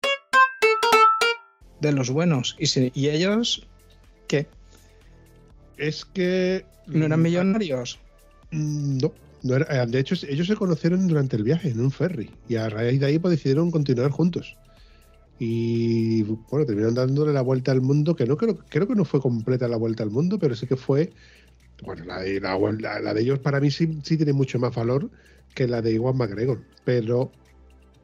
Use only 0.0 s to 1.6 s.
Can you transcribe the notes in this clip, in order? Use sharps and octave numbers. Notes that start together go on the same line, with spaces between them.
C#5
C5
A4
A#4
A4
A#4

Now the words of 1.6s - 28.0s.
de los buenos. ¿Y, y ellos qué? Es que. ¿No eran millonarios? Mm, No, no era- eh, de hecho ellos se conocieron durante el viaje en un ferry y a raíz de ahí pues, decidieron continuar juntos. Y bueno, terminaron dándole la vuelta al mundo, que no creo, creo que no fue completa la vuelta al mundo, pero sí que fue Bueno, la de, la, de ellos para mí sí, sí tiene mucho más valor que la de Iwan McGregor, pero